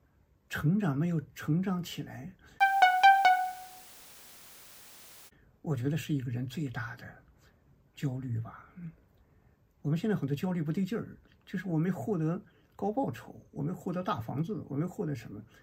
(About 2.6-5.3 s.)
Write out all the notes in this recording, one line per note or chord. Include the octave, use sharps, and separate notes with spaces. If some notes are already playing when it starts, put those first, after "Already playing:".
G5
F#5
G5
F#5